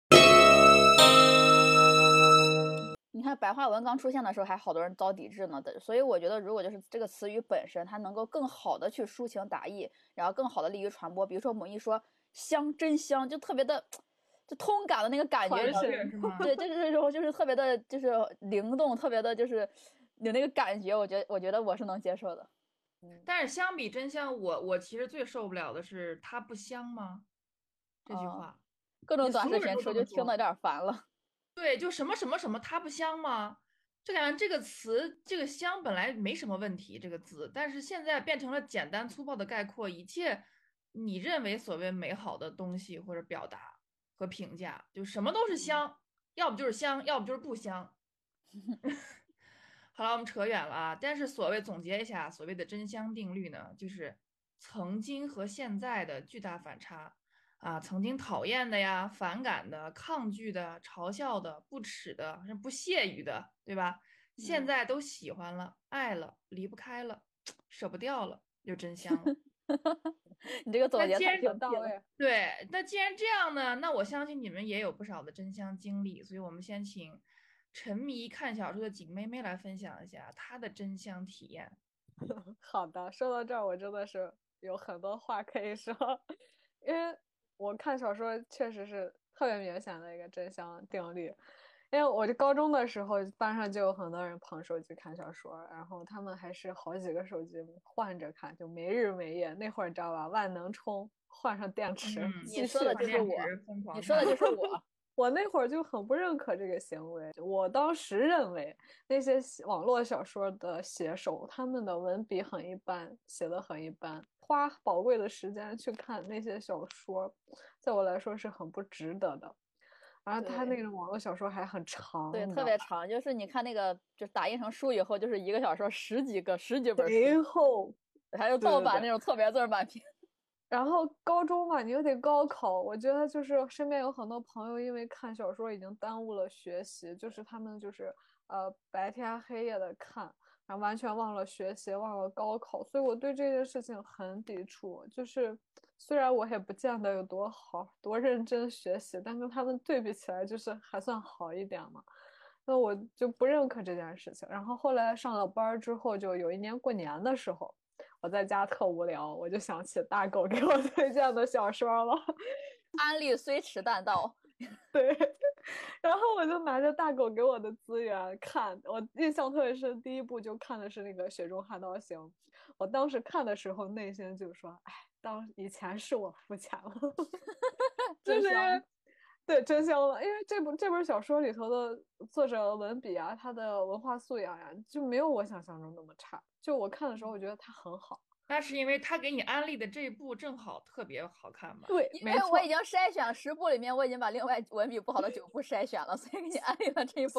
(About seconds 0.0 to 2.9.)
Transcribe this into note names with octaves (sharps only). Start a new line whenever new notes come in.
C#2 D#5 E5 C#6 E6
D#3 C4 D#4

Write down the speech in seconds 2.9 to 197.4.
你看，白话文刚出现的时候，还好多人遭抵制呢。所以，我觉得，如果就是这个词语本身，它能够更好的去抒情达意，然后更好的利于传播。比如说，某一说香，真香，就特别的，就通感的那个感觉，对，就是这种，就是特别的，就是灵动，特别的，就是有那个感觉。我觉得，我觉得我是能接受的。但是相比真香，我我其实最受不了的是它不香吗？这句话，各种短视频说就听得有点烦了。对，就什么什么什么，它不香吗？就感觉这个词，这个香本来没什么问题，这个字，但是现在变成了简单粗暴的概括一切你认为所谓美好的东西或者表达和评价，就什么都是香，要不就是香，要不就是不香。好了，我们扯远了啊。但是所谓总结一下，所谓的真香定律呢，就是曾经和现在的巨大反差啊。曾经讨厌的呀、反感的、抗拒的、嘲笑的、不耻的、不屑于的，对吧？现在都喜欢了、爱了、离不开了、舍不掉了，就真香了。你这个总结挺到位。对，那既然这样呢，那我相信你们也有不少的真香经历，所以我们先请。沉迷看小说的景妹妹来分享一下她的真香体验。好的，说到这儿，我真的是有很多话可以说，因为我看小说确实是特别明显的一个真香定律。因为我就高中的时候，班上就有很多人捧手机看小说，然后他们还是好几个手机换着看，就没日没夜。那会儿你知道吧？万能充，换上电池，你说的就是我，你说的就是我。我那会儿就很不认可这个行为。我当时认为那些网络小说的写手，他们的文笔很一般，写的很一般，花宝贵的时间去看那些小说，在我来说是很不值得的。然后他那个网络小说还很长，对，特别长，就是你看那个，就打印成书以后，就是一个小说十几个、十几本书，厚，还有盗版那种错别字满屏。然后高中嘛，你又得高考，我觉得就是身边有很多朋友因为看小说已经耽误了学习，就是他们就是呃白天黑夜的看，然后完全忘了学习，忘了高考，所以我对这件事情很抵触。就是虽然我也不见得有多好多认真学习，但跟他们对比起来，就是还算好一点嘛。那我就不认可这件事情。然后后来上了班之后，就有一年过年的时候。我在家特无聊，我就想起大狗给我 推荐的小说了。安利虽迟但到，对。然后我就拿着大狗给我的资源看，我印象特别深。第一部就看的是那个《雪中悍刀行》，我当时看的时候内心就说：“哎，当以前是我肤浅了。”就是，对真香了，因为这部这本小说里头的作者文笔啊，他的文化素养呀，就没有我想象中那么差。就我看的时候，我觉得他很好。那是因为他给你安利的这一部正好特别好看嘛？对，因为我已经筛选了十部里面，我已经把另外文笔不好的九部筛选了，所以给你安利了这一部。